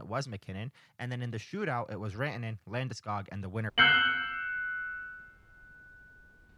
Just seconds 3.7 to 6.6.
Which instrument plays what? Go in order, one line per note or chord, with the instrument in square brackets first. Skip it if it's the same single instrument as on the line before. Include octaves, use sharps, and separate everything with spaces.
[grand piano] E6 F#6 G6 C7 C#7 F#7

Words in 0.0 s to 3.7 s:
it was MacKinnon, and then in the shootout, it was Rantanen, Landeskog, and the winner